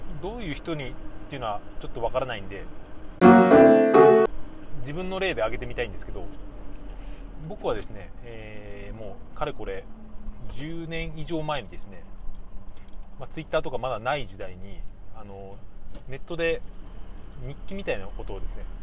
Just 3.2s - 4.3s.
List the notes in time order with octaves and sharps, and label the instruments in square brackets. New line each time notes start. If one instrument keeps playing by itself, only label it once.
[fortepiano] F#3 A#3 F#4
A3 C4 D4 E4
A3 F#4 G#4